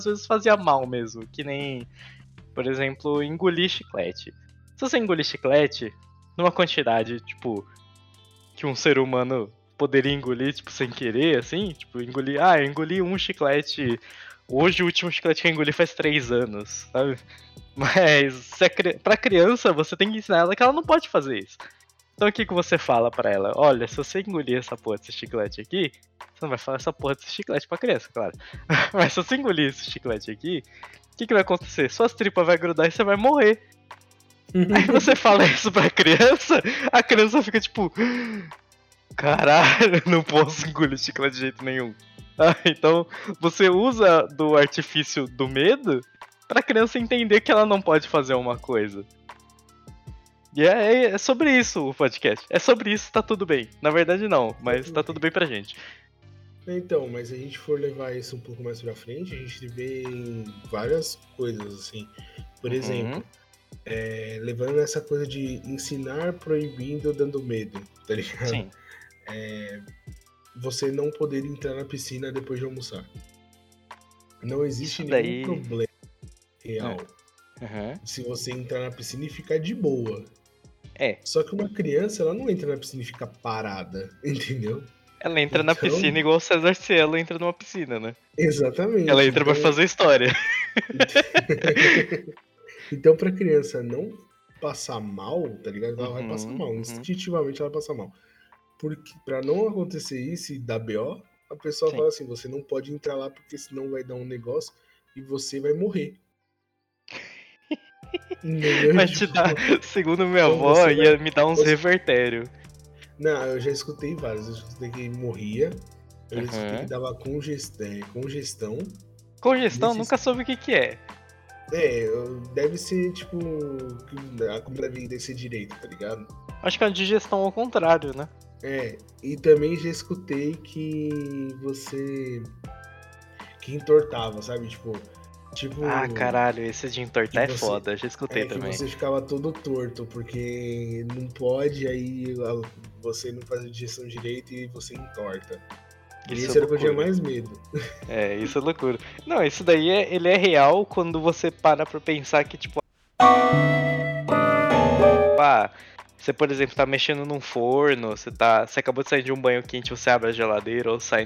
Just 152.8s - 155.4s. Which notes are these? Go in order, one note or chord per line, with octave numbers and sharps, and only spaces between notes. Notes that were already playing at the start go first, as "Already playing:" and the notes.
F2 B3 D#4 E5 F#5 C#6 D6
D3
A1 D4 D#5 D6
E2 A#2 C#3 G#5 A5
G#4 D5 G5